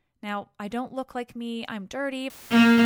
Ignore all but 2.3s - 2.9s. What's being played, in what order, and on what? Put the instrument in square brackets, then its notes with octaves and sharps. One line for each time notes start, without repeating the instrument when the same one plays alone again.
[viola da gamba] A#3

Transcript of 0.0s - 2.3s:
now, I don't look like me. I'm dirty.